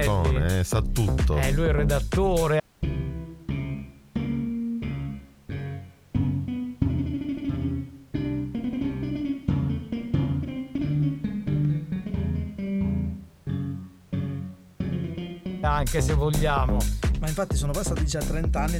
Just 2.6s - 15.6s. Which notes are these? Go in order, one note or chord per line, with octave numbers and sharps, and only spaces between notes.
C#2 C3 E3
C#2 C3
C#2 C#3 A#3
C#2 C#3
F#2 C#3
F#2 C#3 B3
B3
E2 C3 C#4
D4
C#4
D4
C#4
D4
C#4
D4
C#4
E2 C3 D4
C#4
C2 C3 D4
A#3
B3
C4
C2 C3 C#4
D4
D4
C#4
E2 C#3 A#3
A3
A#3
E2 C#3 C4
C#4
C4
C#4
D2 D3 D4
C#4
G#3
D2 D3 G3
E3
F#3
G#3
E2 C#3 G3
G#3
G3
E2 C#3
F#2 C#3
F#2 C#3 F#3
F2 C#3 F#3
F3
E3
F3
F#3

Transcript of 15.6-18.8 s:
anche se vogliamo. Ma infatti sono passati già 30 anni